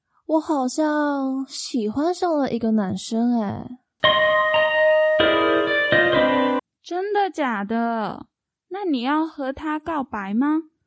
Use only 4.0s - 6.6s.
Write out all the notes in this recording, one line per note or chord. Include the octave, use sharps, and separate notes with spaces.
D#5 C6
D#5 A#5
E4 G#4 A#4 C5 D5
D5
F4 C5 D#5
C4 D4 B4 C5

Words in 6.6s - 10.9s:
真的假的？那你要和他告白吗？